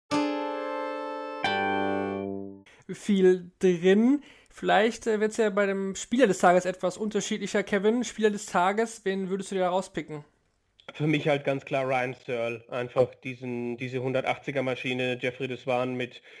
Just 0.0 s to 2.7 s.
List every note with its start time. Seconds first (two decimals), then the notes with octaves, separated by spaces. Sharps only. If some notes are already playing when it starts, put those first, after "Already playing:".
0.11 D4 G#4 A4 C5
1.44 G2 D4 F#4 A4 G5 A5 B5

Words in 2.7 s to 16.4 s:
viel drin. Vielleicht äh, wird es ja bei dem Spieler des Tages etwas unterschiedlicher, Kevin. Spieler des Tages, wen würdest du dir da rauspicken? Für mich halt ganz klar Ryan Searle. Einfach diesen, diese 180er Maschine, Jeffrey Deswan mit